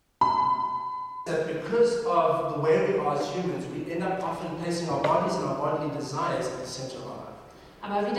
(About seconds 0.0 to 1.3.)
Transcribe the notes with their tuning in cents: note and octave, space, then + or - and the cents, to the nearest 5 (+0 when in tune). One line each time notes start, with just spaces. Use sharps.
B5 +30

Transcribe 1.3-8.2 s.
that because of the way we are as humans, we end up often placing our bodies and our bodily desires at the center of our life. Aber wie